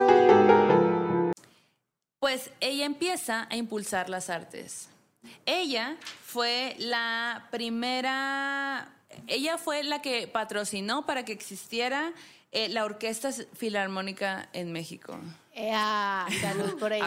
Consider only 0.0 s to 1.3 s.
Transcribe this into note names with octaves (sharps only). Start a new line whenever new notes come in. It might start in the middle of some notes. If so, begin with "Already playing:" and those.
Already playing: B3 G4
F#4 G#4
G#2 G4 A4
G#4 A#4
F3 A4 B4
F3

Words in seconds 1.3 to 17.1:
pues ella empieza a impulsar las artes. Ella fue la primera, ella fue la que patrocinó para que existiera eh, la Orquesta Filarmónica en México. Ea, salud por ella.